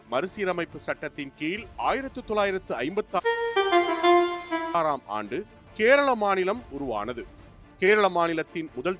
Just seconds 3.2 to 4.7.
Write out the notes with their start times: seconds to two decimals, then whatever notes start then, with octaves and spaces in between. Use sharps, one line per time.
3.25 A#4
3.56 G4
3.72 F4
3.88 E4
4.03 F4
4.52 E4